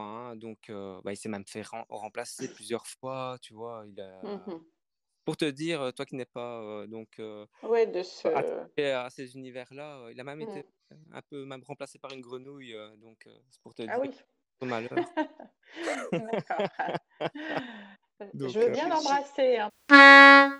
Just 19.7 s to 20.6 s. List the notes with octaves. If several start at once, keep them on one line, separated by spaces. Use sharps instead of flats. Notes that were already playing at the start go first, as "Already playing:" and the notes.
C#4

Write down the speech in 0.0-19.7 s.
Hein, donc, bah, il s'est même fait remplacer plusieurs fois, tu vois. Il a. Mmh pour te dire, euh, toi qui n'es pas euh, donc euh, ouais, de ce... à ces univers-là, il a même été mm. un peu même remplacé par une grenouille, donc c'est pour te ah dire oui. malheur. je veux bien l'embrasser, hein.